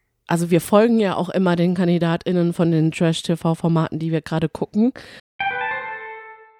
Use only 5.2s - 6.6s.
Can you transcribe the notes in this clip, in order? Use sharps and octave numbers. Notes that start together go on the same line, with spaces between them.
G5
B4
A5
C5
A4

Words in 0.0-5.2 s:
also wir folgen ja auch immer den KandidatInnen von den Trash-TV-Formaten, die wir gerade gucken.